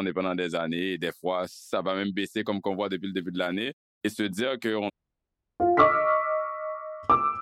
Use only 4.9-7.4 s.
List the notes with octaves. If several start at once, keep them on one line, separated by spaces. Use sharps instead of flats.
F4
D#5 C#6 D6 E6 F6 B6
D6 E6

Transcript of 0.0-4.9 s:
dépendant des années et des fois, ça va même baisser comme qu'on voit depuis le début de l'année. Et se dire qu'on